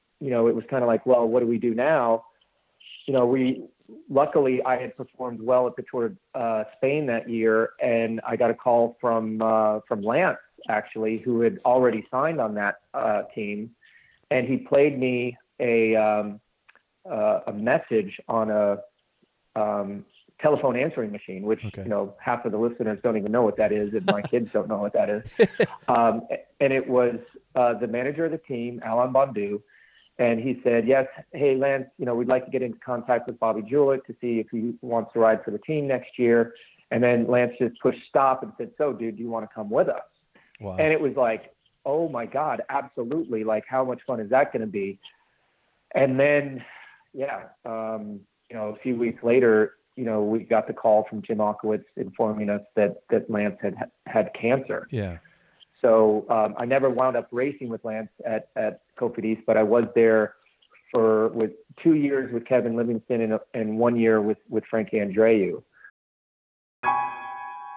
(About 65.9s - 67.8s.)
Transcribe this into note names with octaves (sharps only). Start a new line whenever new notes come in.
G5 G#5 B5 C#6 G#6 D#7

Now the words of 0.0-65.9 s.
you know, it was kind of like, well, what do we do now? You know, we, luckily I had performed well at the Tour of uh, Spain that year. And I got a call from, uh, from Lance actually, who had already signed on that uh, team. And he played me a, um, uh, a message on a, um, telephone answering machine, which Okay. you know half of the listeners don't even know what that is, and my kids don't know what that is. Um, and it was uh, the manager of the team, Alain Bondue, and he said, "Yes, hey Lance, you know we'd like to get into contact with Bobby Julich to see if he wants to ride for the team next year." And then Lance just pushed stop and said, "So, dude, do you want to come with us?" wow. And it was like, oh my God, absolutely. Like, how much fun is that going to be? And then, yeah, um, you know, a few weeks later, you know, we got the call from Jim Ochowicz informing us that, that Lance had had cancer. yeah. So um, I never wound up racing with Lance at, at Cofidis, but I was there for with two years with Kevin Livingston and, and one year with, with Frank Andreu.